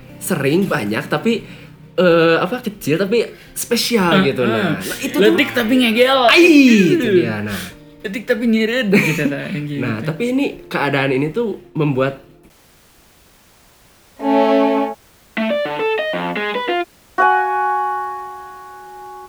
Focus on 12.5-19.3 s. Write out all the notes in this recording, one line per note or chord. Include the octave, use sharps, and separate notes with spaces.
A3 C#4
A3
D5
D3
A4
D#5
F2
G#3
B4
F4
F#4 F#5 G#5